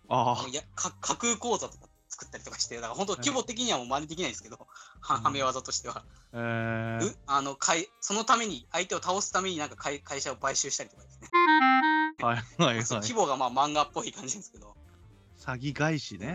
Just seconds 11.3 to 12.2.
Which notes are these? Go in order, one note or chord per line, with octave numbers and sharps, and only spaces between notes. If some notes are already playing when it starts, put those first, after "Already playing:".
F4
D#4
C4
D#4